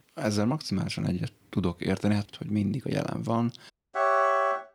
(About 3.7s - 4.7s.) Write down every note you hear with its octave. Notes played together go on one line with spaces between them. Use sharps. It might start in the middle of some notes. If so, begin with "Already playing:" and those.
G4 C#5 E5 F#5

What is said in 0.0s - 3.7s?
Ezzel maximálisan egyet tudok érteni, hát, hogy mindig a jelen van,